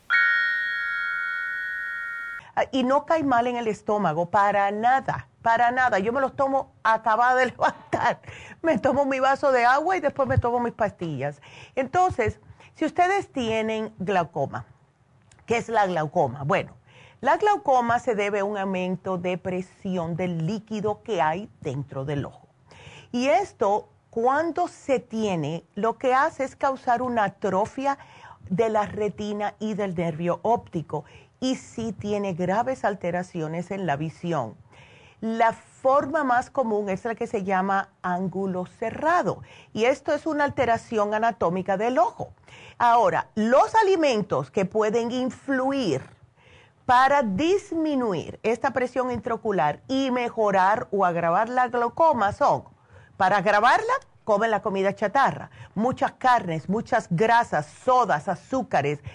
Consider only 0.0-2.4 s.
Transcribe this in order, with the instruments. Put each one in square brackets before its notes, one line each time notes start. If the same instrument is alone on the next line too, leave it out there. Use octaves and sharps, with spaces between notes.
[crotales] F6 F#6 G#6 A#6 C#7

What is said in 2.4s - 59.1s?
Ah, y no cae mal en el estómago, para nada para nada. Yo me los tomo acabada de levantar. Me tomo mi vaso de agua y después me tomo mis pastillas. Entonces, si ustedes tienen glaucoma, ¿qué es la glaucoma? Bueno, la glaucoma se debe a un aumento de presión del líquido que hay dentro del ojo. Y esto, cuando se tiene, lo que hace es causar una atrofia de la retina y del nervio óptico y sí tiene graves alteraciones en la visión. La forma más común es la que se llama ángulo cerrado y esto es una alteración anatómica del ojo. Ahora, los alimentos que pueden influir para disminuir esta presión intraocular y mejorar o agravar la glaucoma son, para agravarla, comen la comida chatarra, muchas carnes, muchas grasas, sodas, azúcares,